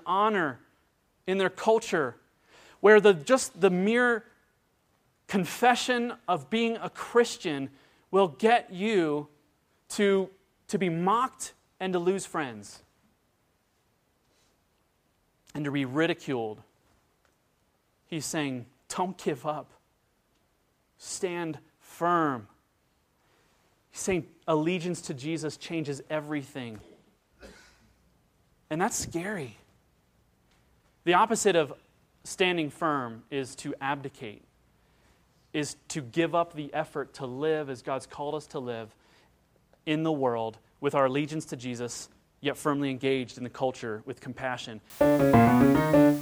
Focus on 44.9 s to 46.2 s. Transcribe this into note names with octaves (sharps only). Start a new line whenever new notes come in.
D3 D4
C#3 C#4
A#2 A#3
B2 B3
C#3 C#4
D#3 D#4
D3 D4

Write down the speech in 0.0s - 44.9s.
honor in their culture, where the, just the mere confession of being a Christian will get you to, to be mocked and to lose friends and to be ridiculed. He's saying, don't give up. Stand firm. He's saying allegiance to Jesus changes everything. And that's scary. The opposite of standing firm is to abdicate, is to give up the effort to live as God's called us to live in the world with our allegiance to Jesus, yet firmly engaged in the culture with compassion.